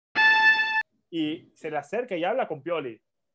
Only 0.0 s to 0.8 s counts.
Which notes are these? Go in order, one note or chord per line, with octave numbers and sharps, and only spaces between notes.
A5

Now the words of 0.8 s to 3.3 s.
y se le acerca y habla con Pioli.